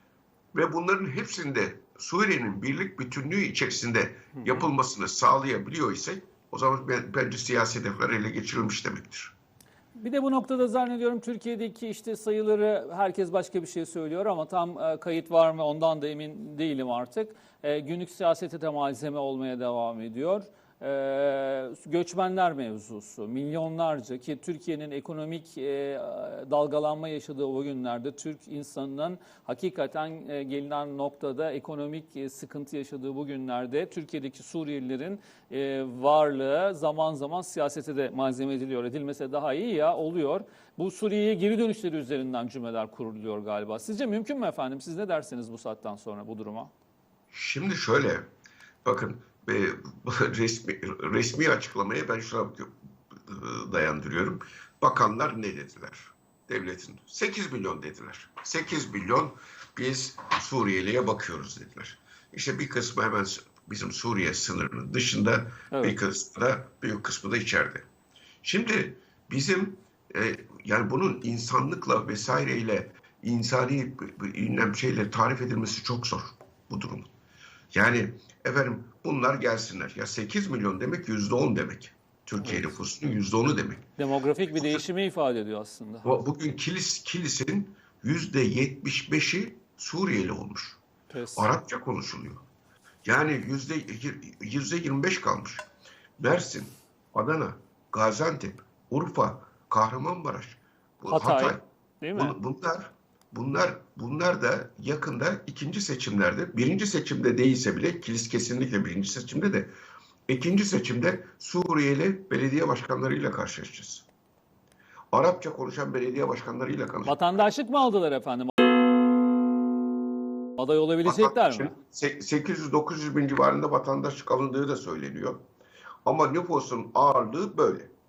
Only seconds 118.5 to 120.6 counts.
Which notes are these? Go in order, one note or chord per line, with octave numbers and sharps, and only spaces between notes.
B3 F#4 A4 B4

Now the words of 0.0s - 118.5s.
ve bunların hepsinde Suriye'nin birlik bütünlüğü içerisinde yapılmasını sağlayabiliyor isek o zaman ben- bence siyasi hedefler ele geçirilmiş demektir. Bir de bu noktada zannediyorum Türkiye'deki işte sayıları herkes başka bir şey söylüyor ama tam e, kayıt var mı ondan da emin değilim artık. E, günlük siyasete de malzeme olmaya devam ediyor. E, göçmenler mevzusu milyonlarca ki Türkiye'nin ekonomik e, dalgalanma yaşadığı o günlerde Türk insanının hakikaten e, gelinen noktada ekonomik e, sıkıntı yaşadığı bu günlerde Türkiye'deki Suriyelilerin e, varlığı zaman zaman siyasete de malzeme ediliyor. Edilmese daha iyi ya oluyor. Bu Suriye'ye geri dönüşleri üzerinden cümleler kuruluyor galiba. Sizce mümkün mü efendim? Siz ne dersiniz bu saatten sonra bu duruma? Şimdi şöyle, bakın e, resmi, resmi açıklamayı ben şuna e, dayandırıyorum. Bakanlar ne dediler? Devletin 8 milyon dediler. 8 milyon biz Suriyeli'ye bakıyoruz dediler. İşte bir kısmı hemen bizim Suriye sınırının dışında, Evet. bir kısmı da büyük kısmı da içeride. Şimdi bizim e, yani bunun insanlıkla vesaireyle insani ünlem şeyle tarif edilmesi çok zor bu durumun. Yani efendim bunlar gelsinler. Ya 8 milyon demek yüzde 10 demek. Türkiye nüfusunun yüzde 10'u demek. Demografik bir değişimi ifade ediyor aslında. Bu- Bugün Kilis, Kilis'in yüzde 75'i Suriyeli olmuş. Pes. Arapça konuşuluyor. Yani yüzde yüzde 25 kalmış. Mersin, Adana, Gaziantep, Urfa, Kahramanmaraş, bu Hatay, Değil mi? Bun- Bunlar bunlar bunlar da yakında ikinci seçimlerde birinci seçimde değilse bile kilis kesinlikle birinci seçimde de ikinci seçimde Suriyeli belediye başkanlarıyla karşılaşacağız. Arapça konuşan belediye başkanlarıyla karşılaşacağız. Vatandaşlık mı aldılar efendim?